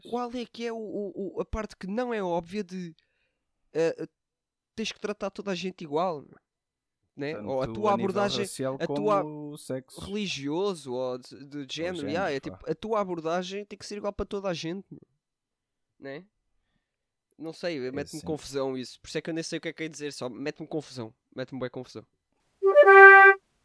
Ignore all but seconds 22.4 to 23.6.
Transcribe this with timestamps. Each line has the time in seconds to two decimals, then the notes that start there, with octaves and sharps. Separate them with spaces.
22.63 G4
22.73 D5
22.84 G4